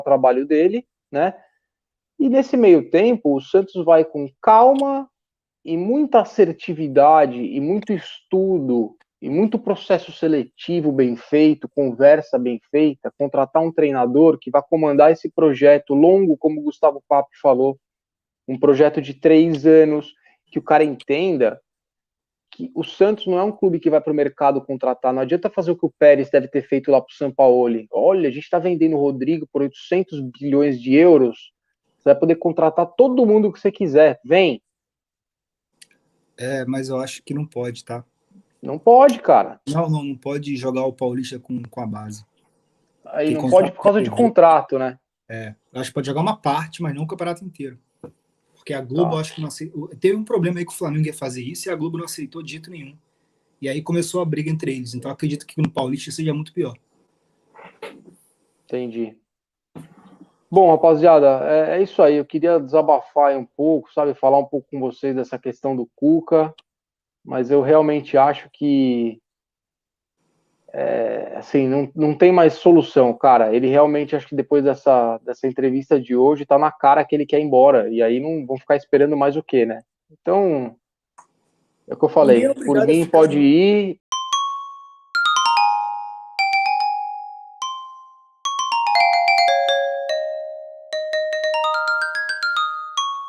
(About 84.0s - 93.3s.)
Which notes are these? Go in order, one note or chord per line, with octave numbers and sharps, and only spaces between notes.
C6
C#6
F6
D#6
C6
A#5
G#5
G5
G5
G#5
G#5
C6
C#6
C6
A#5
G#5
F5
G5
F5
G5
F5
C#5
C#5
D#5
D#5
D#5
D#5
D#5
A#5
D#6
F6
F6
G6
G#6
G6
F6
D#6
C#6